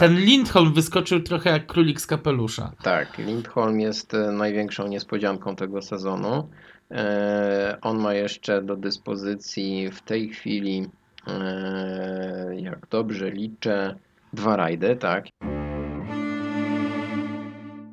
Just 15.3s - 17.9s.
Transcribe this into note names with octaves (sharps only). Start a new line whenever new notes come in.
D2
A2 D4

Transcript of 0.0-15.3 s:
Ten Lindholm wyskoczył trochę jak królik z kapelusza. Tak, Lindholm jest e, największą niespodzianką tego sezonu. E, On ma jeszcze do dyspozycji w tej chwili, jak dobrze liczę, dwa rajdy, tak,